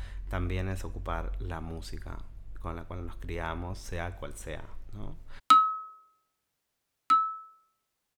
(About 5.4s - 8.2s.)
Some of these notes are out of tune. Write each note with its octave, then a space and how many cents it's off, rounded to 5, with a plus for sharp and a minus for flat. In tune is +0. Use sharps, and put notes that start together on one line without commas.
E6 -45
E6 -20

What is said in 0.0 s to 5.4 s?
también es ocupar la música con la cual nos criamos, sea cual sea, ¿no?